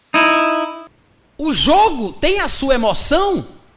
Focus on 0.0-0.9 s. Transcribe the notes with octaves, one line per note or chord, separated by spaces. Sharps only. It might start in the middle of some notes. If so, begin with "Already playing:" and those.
D#4 E4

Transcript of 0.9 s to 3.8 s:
o jogo tem a sua emoção